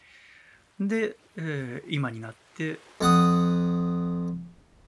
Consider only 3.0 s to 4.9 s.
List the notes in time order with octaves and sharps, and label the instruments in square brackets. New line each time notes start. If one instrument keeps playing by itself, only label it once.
[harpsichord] F2 F#5 D#6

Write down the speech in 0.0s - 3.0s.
で、えー今になって